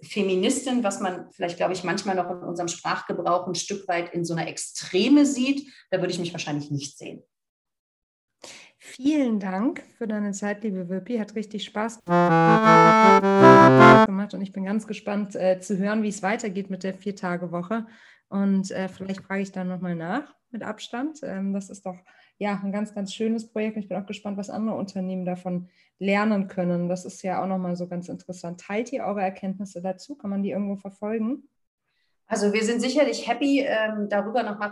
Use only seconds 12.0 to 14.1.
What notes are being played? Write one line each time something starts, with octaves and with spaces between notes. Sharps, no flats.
F3
E3
A3
E3 A4
A3
G3
G3
C3 E4
C3
A3 F4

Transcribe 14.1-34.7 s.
gemacht und ich bin ganz gespannt äh, zu hören, wie es weitergeht mit der Vier-Tage-Woche. Und äh, vielleicht frage ich dann nochmal nach mit Abstand. Ähm, das ist doch ja ein ganz, ganz schönes Projekt. Ich bin auch gespannt, was andere Unternehmen davon lernen können. Das ist ja auch nochmal so ganz interessant. Teilt ihr eure Erkenntnisse dazu? Kann man die irgendwo verfolgen? Also wir sind sicherlich happy, ähm, darüber nochmal